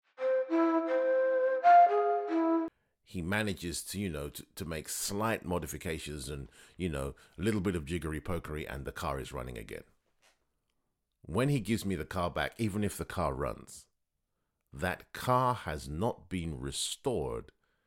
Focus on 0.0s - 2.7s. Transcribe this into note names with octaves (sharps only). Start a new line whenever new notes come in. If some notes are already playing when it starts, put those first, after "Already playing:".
C5
E4
C5
F5
G#4
E4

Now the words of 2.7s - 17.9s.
He manages to, you know, to, to make slight modifications and, you know, a little bit of jiggery pokery, and the car is running again. When he gives me the car back, even if the car runs, that car has not been restored,